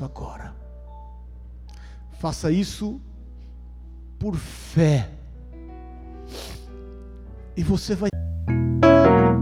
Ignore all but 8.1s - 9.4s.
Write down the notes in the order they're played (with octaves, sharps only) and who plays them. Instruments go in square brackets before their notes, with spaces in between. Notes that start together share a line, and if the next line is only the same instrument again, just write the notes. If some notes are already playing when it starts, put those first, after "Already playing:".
[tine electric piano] E2
B2 G#3 B3 E4
[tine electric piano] E2 [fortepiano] C#4 E4
[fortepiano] F#3 A#3
[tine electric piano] B2 G#3 B3 E4